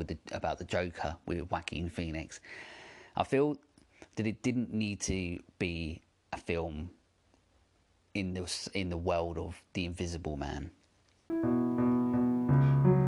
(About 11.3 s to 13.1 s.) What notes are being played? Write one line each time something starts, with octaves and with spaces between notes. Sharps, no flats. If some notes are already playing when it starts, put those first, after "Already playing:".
Already playing: E4
B2
B2
B2
C#2
F#3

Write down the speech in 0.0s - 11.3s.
with the, about the Joker with Joaquin Phoenix. I feel that it didn't need to be a film in the in the world of the Invisible Man.